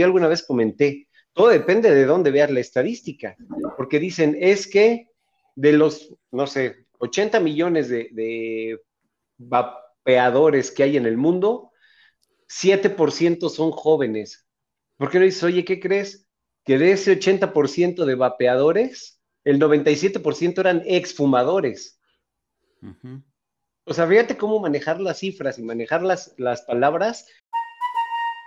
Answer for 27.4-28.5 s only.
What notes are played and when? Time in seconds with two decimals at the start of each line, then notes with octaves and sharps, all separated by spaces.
27.53 A#5
27.81 B5
27.95 A#5
28.11 A#5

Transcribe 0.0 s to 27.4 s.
yo alguna vez comenté, todo depende de dónde veas la estadística, porque dicen, es que de los, no sé, 80 millones de, vapeadores que hay en el mundo, 7% son jóvenes. ¿Por qué no dices, oye, ¿qué crees? Que de ese 80% de vapeadores, el 97% eran exfumadores. O sea, fíjate cómo manejar las cifras y manejar las, las palabras